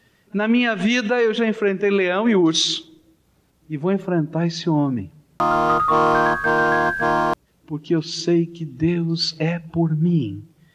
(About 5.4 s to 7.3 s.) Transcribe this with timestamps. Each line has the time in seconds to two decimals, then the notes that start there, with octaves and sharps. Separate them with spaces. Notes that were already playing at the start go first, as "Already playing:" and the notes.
Already playing: D#3 A#3 F4 D#6
5.51 F6
5.70 D#6
5.80 D#6
5.88 D#3 A#3 F4 C#6
6.15 G6
6.26 G#6
6.44 D#3 A#3 F4 G6
6.58 G6
6.72 G#6
6.86 G6
7.00 D#3 A#3 F4 G#6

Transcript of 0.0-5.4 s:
na minha vida eu já enfrentei leão e urso, e vou enfrentar esse homem,